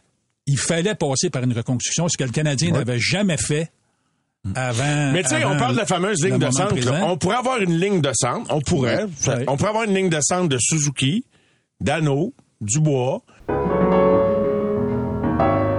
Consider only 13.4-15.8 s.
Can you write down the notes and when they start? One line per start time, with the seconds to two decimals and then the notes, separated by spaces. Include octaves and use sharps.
13.49 C#2 G#4 B4
13.65 F#3
13.70 A4 C#5
13.81 F#3
13.92 C#3 A4 C#5
14.12 A1
14.28 G#3
14.44 G#3
14.60 G#3
14.76 E1
14.92 E1
15.08 E1
15.23 D#2
15.39 G#1 C#5 E5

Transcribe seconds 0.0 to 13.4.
il fallait passer par une reconstruction, ce que le Canadien n'avait jamais fait avant. Mais tu sais, on parle de la fameuse ligne de centre. présent. On pourrait avoir une ligne de centre. On pourrait. On pourrait avoir une ligne de centre de Suzuki, Dano, Dubois.